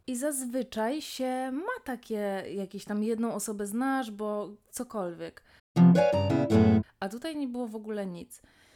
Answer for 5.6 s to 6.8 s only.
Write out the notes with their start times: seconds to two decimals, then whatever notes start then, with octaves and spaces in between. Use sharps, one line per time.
5.76 C3 F3 B3
5.95 B4 C#5 D5 F5 F#5 G#5
6.12 G2 C#3 D5 A#5
6.29 A#2 C#3 B3 E4
6.50 F#2 A2 G#3 A3 B3 E4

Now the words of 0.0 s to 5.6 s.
I zazwyczaj się ma takie, jakieś tam jedną osobę znasz, bo cokolwiek.